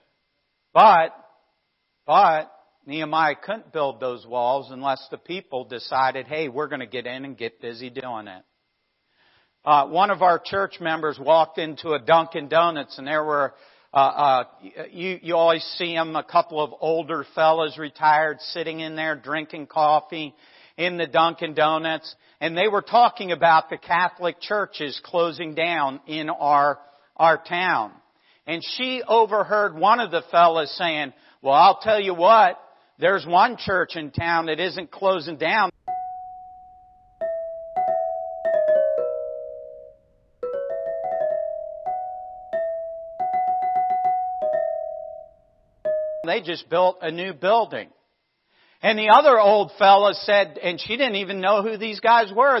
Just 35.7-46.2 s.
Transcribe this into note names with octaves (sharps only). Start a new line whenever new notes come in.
F#5
E5
F#5
E5
E5
D#5
D#5
C#5
B4
B4
C#5
E5
E5
F#5
E5
D#5
E5
F#5
E5
F#5
F#5
F#5
F#5
F#5
F#5
F#5
D#5
E5
D#5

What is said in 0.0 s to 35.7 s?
But, but, Nehemiah couldn't build those walls unless the people decided, hey, we're to get in and get busy doing it. Uh, one of our church members walked into a Dunkin' Donuts and there were uh, uh, you, you always see them, a couple of older fellas retired sitting in there drinking coffee in the Dunkin' Donuts. And they were talking about the Catholic churches closing down in our, our town. And she overheard one of the fellas saying, well, I'll tell you what, there's one church in town that isn't closing down.